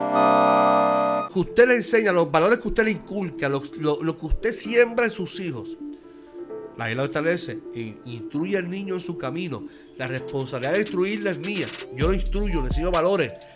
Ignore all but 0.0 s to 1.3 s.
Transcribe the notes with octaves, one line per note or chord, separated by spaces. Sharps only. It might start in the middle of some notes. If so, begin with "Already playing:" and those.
Already playing: C3 G3 A#3 D4
D#6